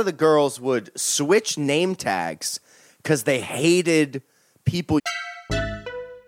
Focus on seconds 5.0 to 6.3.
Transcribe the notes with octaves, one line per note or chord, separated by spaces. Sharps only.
F5 E6 G6 B6 C#7
G#1 C#2 E5 F#6 A6
B4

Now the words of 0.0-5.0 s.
the girls would switch name tags because they hated people